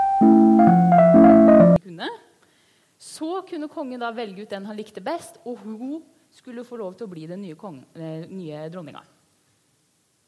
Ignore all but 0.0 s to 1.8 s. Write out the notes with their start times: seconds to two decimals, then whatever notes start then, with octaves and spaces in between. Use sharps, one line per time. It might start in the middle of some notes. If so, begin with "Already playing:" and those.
Already playing: G5
0.21 A3 C#4 E4
0.59 F5
0.67 F3 F#5
0.92 F5
0.98 E5
1.14 A3 C#4 E4
1.24 F5
1.30 E5
1.48 D#5
1.60 F3 D5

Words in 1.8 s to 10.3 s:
de kunne. Så kunne kongen da velge ut den han likte best, og hun skulle få lov til å bli den nye, kongen, eh, nye dronninga.